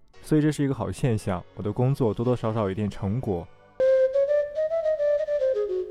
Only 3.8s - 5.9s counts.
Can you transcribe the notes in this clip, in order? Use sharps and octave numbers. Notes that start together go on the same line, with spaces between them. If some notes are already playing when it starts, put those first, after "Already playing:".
Already playing: C5
C#5
D5
D#5
E5
D#5
D5
D#5
D5
C5
G#4
F#4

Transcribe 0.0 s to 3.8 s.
所以这是一个好现象。我的工作多多少少有一点成果。